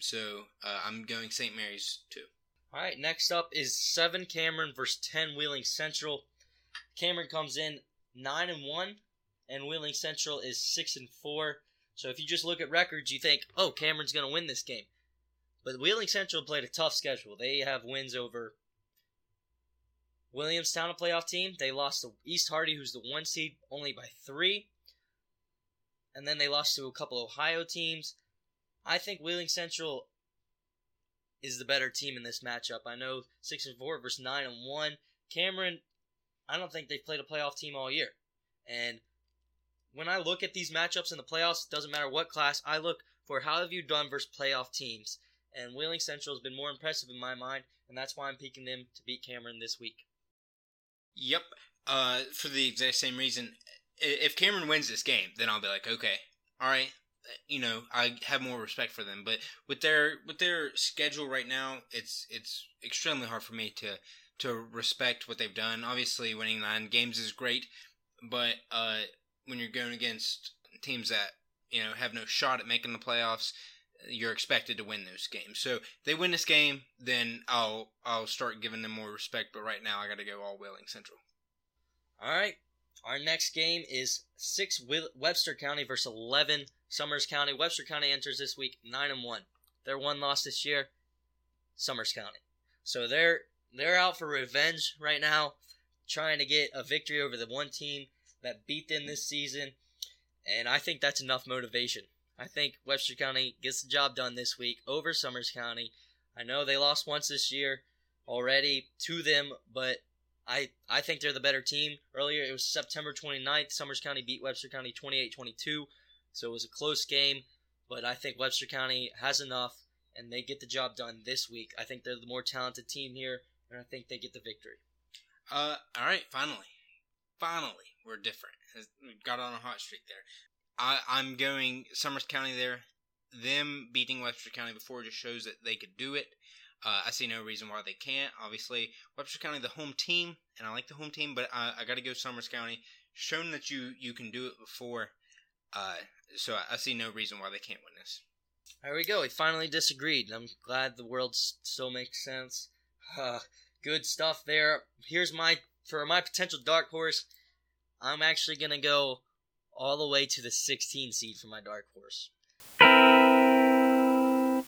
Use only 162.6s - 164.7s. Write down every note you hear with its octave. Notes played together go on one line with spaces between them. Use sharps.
C4 E4 A#4 B4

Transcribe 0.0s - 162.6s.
So uh, I'm going St. Mary's too. All right, next up is seven Cameron versus ten Wheeling Central. Cameron comes in nine and one, and Wheeling Central is six and four. So if you just look at records, you think, oh, Cameron's going to win this game. But Wheeling Central played a tough schedule. They have wins over Williamstown, a playoff team. They lost to East Hardy, who's the one seed, only by three. And then they lost to a couple Ohio teams. I think Wheeling Central is the better team in this matchup. I know six and four versus nine and one. Cameron, I don't think they've played a playoff team all year. And when I look at these matchups in the playoffs, it doesn't matter what class, I look for how have you done versus playoff teams. And Wheeling Central has been more impressive in my mind, and that's why I'm picking them to beat Cameron this week. Yep. Uh, for the exact same reason. If Cameron wins this game, then I'll be like, okay, all right, you know, I have more respect for them. But with their with their schedule right now, it's it's extremely hard for me to to respect what they've done. Obviously, winning nine games is great, but uh, when you're going against teams that you know have no shot at making the playoffs, you're expected to win those games. So they win this game, then I'll I'll start giving them more respect. But right now, I got to go all Wheeling Central. All right. Our next game is six Webster County versus eleven Summers County. Webster County enters this week nine and one. Their one loss this year, Summers County. So they're they're out for revenge right now, trying to get a victory over the one team that beat them this season. And I think that's enough motivation. I think Webster County gets the job done this week over Summers County. I know they lost once this year already to them, but I I think they're the better team. Earlier it was September 29th. Summers County beat Webster County 28-22. So it was a close game, but I think Webster County has enough and they get the job done this week. I think they're the more talented team here and I think they get the victory. Uh all right, finally. finally we're different. We got on a hot streak there. I, I'm going Summers County there. Them beating Webster County before just shows that they could do it. Uh, I see no reason why they can't. Obviously, Webster County, the home team, and I like the home team, but I, I got to go Summers County. Shown that you you can do it before, uh, so I, I, see no reason why they can't win this. There we go. We finally disagreed. I'm glad the world still makes sense. Uh, good stuff there. Here's my for my potential dark horse. I'm actually gonna go all the way to the 16 seed for my dark horse.